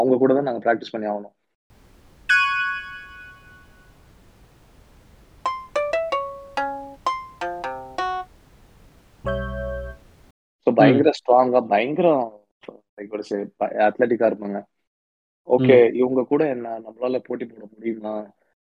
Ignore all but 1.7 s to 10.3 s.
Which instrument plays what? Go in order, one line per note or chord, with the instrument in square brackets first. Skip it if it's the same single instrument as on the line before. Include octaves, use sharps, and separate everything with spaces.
[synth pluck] C#6 F#6 G#6 D#7
[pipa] C6
D5
E5
C#5
C#4
C6
F3
C3
F#4
[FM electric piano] B1 G3 C#5 E5 G6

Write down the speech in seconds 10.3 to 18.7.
ஸோ பயங்கர ஸ்ட்ராங்கா பயங்கர அத்லட்டிக்கா இருப்பாங்க. ஓகே இவங்க கூட என்ன நம்மளால போட்டி போட முடியுமா?